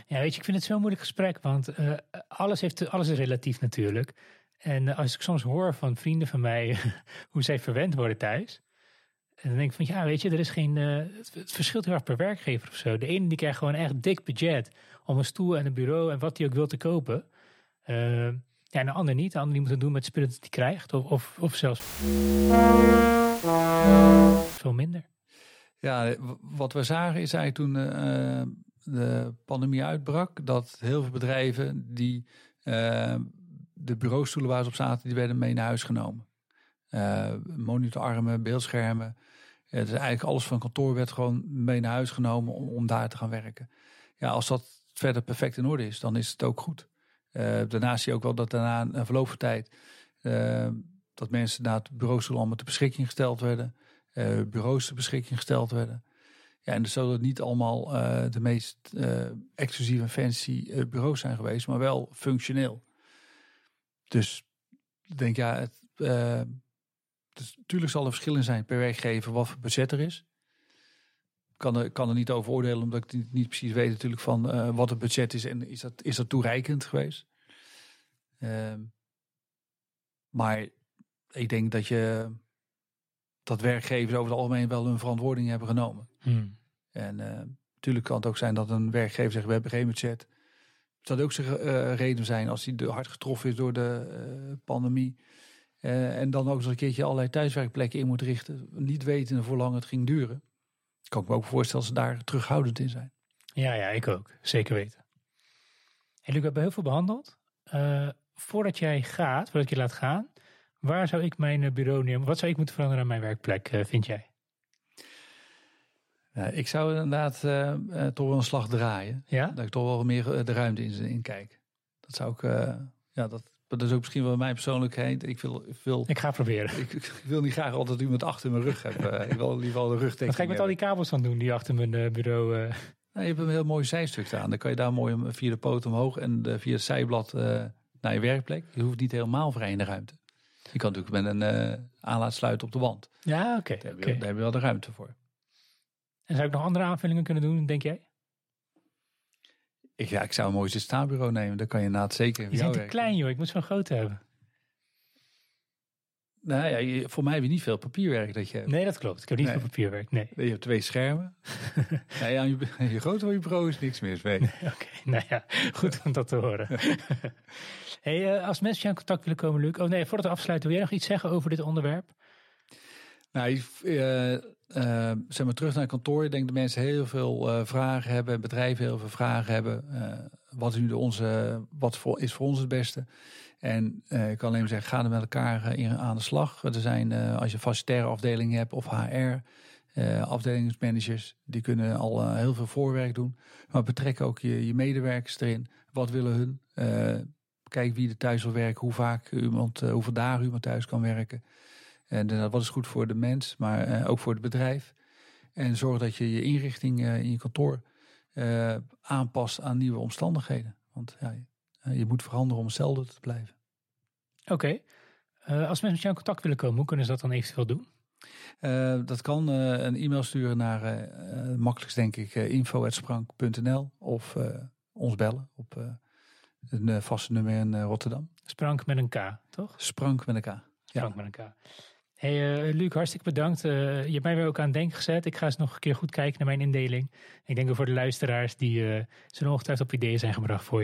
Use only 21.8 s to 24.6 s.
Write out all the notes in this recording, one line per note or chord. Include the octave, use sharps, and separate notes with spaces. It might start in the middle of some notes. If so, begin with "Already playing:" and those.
C#2
A#3
E3
C2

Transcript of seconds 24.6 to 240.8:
veel minder. Ja, wat we zagen is eigenlijk toen uh, de pandemie uitbrak, dat heel veel bedrijven die de bureaustoelen waar ze op zaten, die werden mee naar huis genomen. Uh, monitorarmen, beeldschermen. Het is eigenlijk alles van kantoor werd gewoon mee naar huis genomen om, om daar te gaan werken. Ja, als dat verder perfect in orde is, dan is het ook goed. Uh, daarnaast zie je ook wel dat daarna een verloop van tijd dat mensen naar het bureaus allemaal ter beschikking gesteld werden. Uh, bureaus ter beschikking gesteld werden. Ja, en dus zullen het niet allemaal de meest exclusieve en fancy bureaus zijn geweest, maar wel functioneel. Dus ik denk ja, het, dus natuurlijk zal er verschillen zijn per werkgever wat voor budget er is. Ik kan er, kan er niet over oordelen omdat ik niet, niet precies weet natuurlijk van uh, wat het budget is en is dat, is dat toereikend geweest. Ehm, maar ik denk dat je dat werkgevers over het algemeen wel hun verantwoording hebben genomen. Hmm. En uh, natuurlijk kan het ook zijn dat een werkgever zegt we hebben geen budget. Het zou ook zijn uh, reden zijn als hij hard getroffen is door de pandemie. En dan ook eens een keertje allerlei thuiswerkplekken in moet richten. Niet weten hoe lang het ging duren. Kan ik me ook voorstellen dat ze daar terughoudend in zijn. Ja, ja, ik ook. Zeker weten. En Luc, we hebben heel veel behandeld. Uh, voordat jij gaat, voordat je laat gaan, waar zou ik mijn bureau nemen? Wat zou ik moeten veranderen aan mijn werkplek, uh, vind jij? Ik zou inderdaad toch wel een slag draaien. Ja? Dat ik toch wel meer de ruimte in, in kijk. Dat zou ik, ja, dat, dat is ook misschien wel mijn persoonlijkheid. Ik wil, ik, wil, ik ga proberen. Ik, ik, wil niet graag altijd iemand achter mijn rug hebben. ik wil liever al de rugdekking Wat ga ik met al die kabels van doen die achter mijn uh, bureau... Uh... Nou, je hebt een heel mooi zijstuk staan. Dan kan je daar mooi via de poot omhoog en uh, via het zijblad naar je werkplek. Je hoeft niet helemaal vrij in de ruimte. Je kan natuurlijk met een aanlaat sluiten op de wand. Ja, oké. Okay, daar, okay. daar heb je wel de ruimte voor. En zou ik nog andere aanvullingen kunnen doen, denk jij? Ik, ja, ik zou een mooi zitstaanbureau nemen. Dan kan je na het zeker. Je bent te klein, joh. Ik moet zo'n groot hebben. Nou ja, je, voor mij heb je niet veel papierwerk dat je hebt. Nee, dat klopt. Ik heb niet nee. veel papierwerk. Nee. Je hebt twee schermen. nou ja, je, je groter je bureau is niks meer. Nee. Oké, okay, nou ja, goed om dat te horen. hey, uh, als mensen aan contact willen komen, Luc. Oh nee, voordat we afsluiten, wil jij nog iets zeggen over dit onderwerp? Nou, uh, zeg maar terug naar kantoor. Ik denk dat mensen heel veel uh, vragen hebben, bedrijven heel veel vragen hebben. wat is nu de onze, wat voor, is voor ons het beste? En ik kan alleen maar zeggen, ga er met elkaar in, aan de slag. Er zijn, als je facilitaire afdelingen hebt of HR, afdelingsmanagers, die kunnen al heel veel voorwerk doen. Maar betrek ook je, je medewerkers erin. Wat willen hun? kijk wie er thuis wil werken, hoe vaak iemand, hoeveel dagen iemand thuis kan werken. En uh, wat is goed voor de mens, maar uh, ook voor het bedrijf. En zorg dat je je inrichting uh, in je kantoor aanpast aan nieuwe omstandigheden. Want ja, je moet veranderen om hetzelfde te blijven. Oké. Okay. als mensen met jou in contact willen komen, hoe kunnen ze dat dan eventueel doen? dat kan een e-mail sturen naar, makkelijkst denk ik, info.sprank.nl of ons bellen op een vaste nummer in Rotterdam. Sprank met een K, toch? Sprank met een K. Sprank ja. met een K. Hey uh, Luc, hartstikke bedankt. Uh, je hebt mij weer ook aan het denken gezet. Ik ga eens nog een keer goed kijken naar mijn indeling. Ik denk ook voor de luisteraars die uh, zullen ongetwijfeld op ideeën zijn gebracht voor